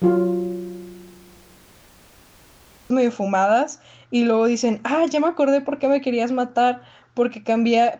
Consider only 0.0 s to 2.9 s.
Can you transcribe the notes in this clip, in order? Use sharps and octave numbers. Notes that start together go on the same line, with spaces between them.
F#3 F4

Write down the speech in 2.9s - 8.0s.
medio fumadas y luego dicen, ah, ya me acordé por qué me querías matar porque cambié,